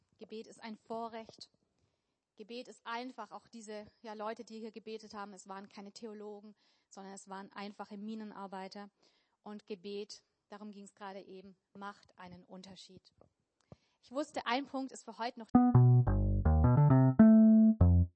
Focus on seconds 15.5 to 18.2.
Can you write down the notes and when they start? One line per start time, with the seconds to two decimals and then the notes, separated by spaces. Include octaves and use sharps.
15.55 B3
15.75 B2
16.07 G1
16.45 D#2
16.64 B2
16.77 D3
16.90 C3
17.19 A3
17.81 F2